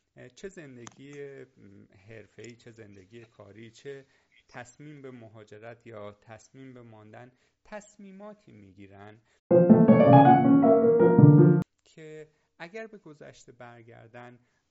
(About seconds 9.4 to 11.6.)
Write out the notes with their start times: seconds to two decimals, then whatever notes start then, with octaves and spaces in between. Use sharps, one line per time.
9.51 F3 C5
9.69 A3
9.88 A3 C#5
10.00 D5
10.06 C#3
10.13 G#5
10.25 A#2 F#5
10.44 C#4
10.62 A#3 E5
10.82 A#3
10.99 F3 A#4
11.18 D3
11.38 F3